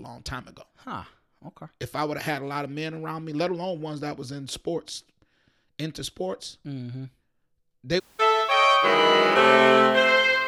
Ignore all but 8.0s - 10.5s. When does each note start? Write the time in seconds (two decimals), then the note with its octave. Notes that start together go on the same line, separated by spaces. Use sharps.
8.20 A4 E5
8.49 C#5 D#5 G5
8.83 F#2 D#3 E3 G#3 F4 B5
9.35 C3 A3 C4
9.95 C5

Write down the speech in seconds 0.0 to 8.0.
long time ago. Huh. Okay. If I would have had a lot of men around me, let alone ones that was in sports, into sports, Mm-hmm. They